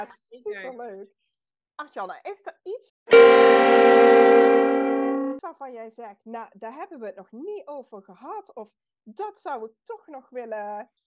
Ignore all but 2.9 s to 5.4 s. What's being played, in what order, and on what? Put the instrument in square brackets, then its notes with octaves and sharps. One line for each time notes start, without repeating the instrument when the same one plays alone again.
[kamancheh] A#3 G4 [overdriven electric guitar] C#4 C5 [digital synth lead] A#4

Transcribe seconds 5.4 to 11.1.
waarvan jij zegt, nou, daar hebben we het nog niet over gehad, of dat zou ik toch nog willen